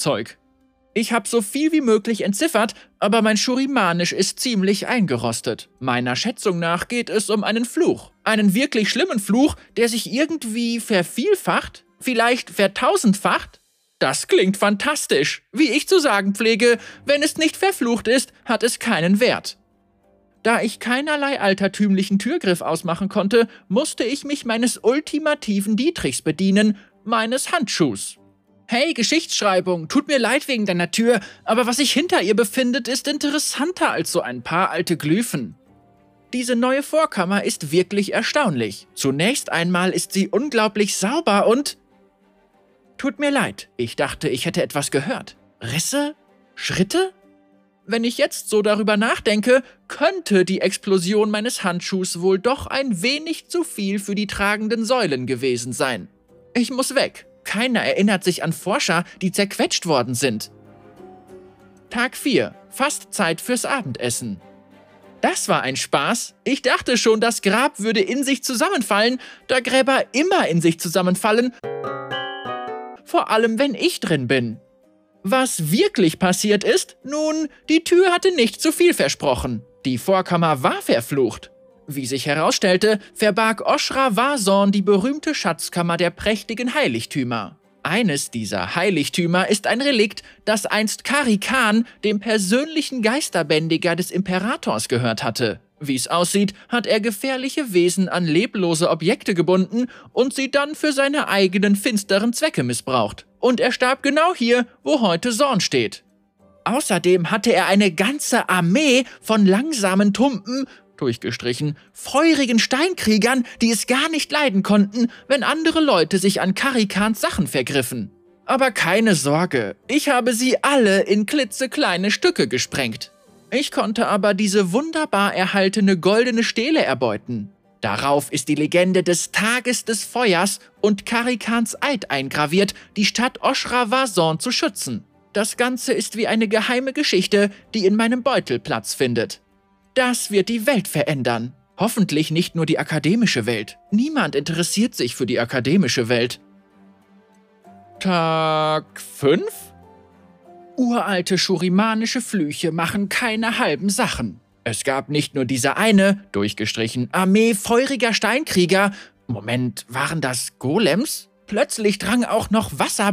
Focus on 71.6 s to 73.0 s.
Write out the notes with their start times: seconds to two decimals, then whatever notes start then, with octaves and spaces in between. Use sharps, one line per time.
71.64 C#3 A#4 G5
71.84 C3 C#4 C5 D6 D#6
72.11 C#4 G4 C5 G#6 F#7 G7
72.45 B3 F#4 D#5
72.67 A4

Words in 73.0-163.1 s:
vor allem wenn ich drin bin. Was wirklich passiert ist? Nun, die Tür hatte nicht zu viel versprochen. Die Vorkammer war verflucht. Wie sich herausstellte, verbarg Oshra Vason die berühmte Schatzkammer der prächtigen Heiligtümer. Eines dieser Heiligtümer ist ein Relikt, das einst Kari Khan, dem persönlichen Geisterbändiger des Imperators, gehört hatte. Wie es aussieht, hat er gefährliche Wesen an leblose Objekte gebunden und sie dann für seine eigenen finsteren Zwecke missbraucht. Und er starb genau hier, wo heute Sorn steht. Außerdem hatte er eine ganze Armee von langsamen Tumpen, durchgestrichen, feurigen Steinkriegern, die es gar nicht leiden konnten, wenn andere Leute sich an Karikans Sachen vergriffen. Aber keine Sorge, ich habe sie alle in klitzekleine Stücke gesprengt. Ich konnte aber diese wunderbar erhaltene goldene Stele erbeuten. Darauf ist die Legende des Tages des Feuers und Karikans Eid eingraviert, die Stadt Oshra Vason zu schützen. Das Ganze ist wie eine geheime Geschichte, die in meinem Beutel Platz findet. Das wird die Welt verändern. Hoffentlich nicht nur die akademische Welt. Niemand interessiert sich für die akademische Welt. Tag 5? Uralte schurimanische Flüche machen keine halben Sachen. Es gab nicht nur diese eine, durchgestrichen, Armee feuriger Steinkrieger. Moment, waren das Golems? Plötzlich drang auch noch Wasser